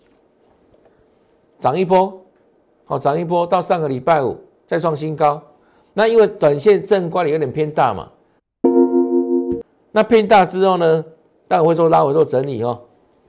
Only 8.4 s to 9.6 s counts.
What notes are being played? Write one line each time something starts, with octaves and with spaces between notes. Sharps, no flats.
C4 F4 A#4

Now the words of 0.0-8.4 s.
涨一波，好涨一波，到上个礼拜五再创新高。那因为短线正关的有点偏大嘛，